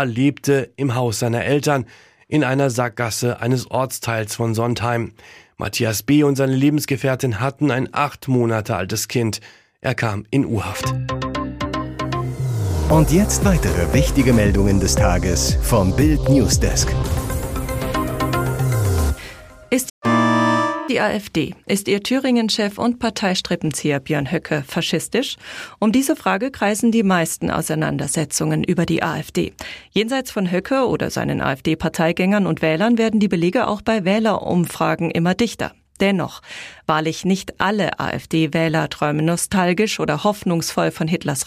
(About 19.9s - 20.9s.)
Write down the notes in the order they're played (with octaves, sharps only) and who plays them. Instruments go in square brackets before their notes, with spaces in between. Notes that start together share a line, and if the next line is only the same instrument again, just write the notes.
[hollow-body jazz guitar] A#2 [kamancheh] D#4 E4 [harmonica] D5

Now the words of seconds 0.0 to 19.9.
lebte im Haus seiner Eltern in einer Sackgasse eines Ortsteils von Sondheim. Matthias B. und seine Lebensgefährtin hatten ein acht Monate altes Kind. Er kam in U-Haft. Und jetzt weitere wichtige Meldungen des Tages vom Bild Newsdesk. Ist